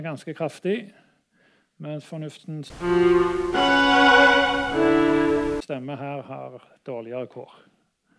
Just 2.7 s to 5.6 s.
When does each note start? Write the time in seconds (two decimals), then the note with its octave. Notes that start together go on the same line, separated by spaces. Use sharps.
2.81 F3 F#4
3.55 C#4 B4 F#5
4.73 D3 E4